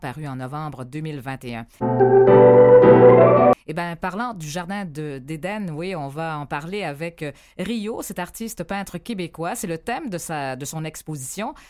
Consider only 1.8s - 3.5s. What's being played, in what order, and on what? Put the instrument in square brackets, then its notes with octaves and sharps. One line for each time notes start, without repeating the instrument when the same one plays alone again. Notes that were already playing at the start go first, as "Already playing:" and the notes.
Already playing: [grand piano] B2 A3 C4
[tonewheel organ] G4
[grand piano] B2 G3 D4 A4 D5 [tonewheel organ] B4
[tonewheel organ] B4
[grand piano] B2 F#3 A3 E4 G4 [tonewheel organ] B4
[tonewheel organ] B4
C5
E5
D5
[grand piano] B3 F#4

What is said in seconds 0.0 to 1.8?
paru en novembre 2021.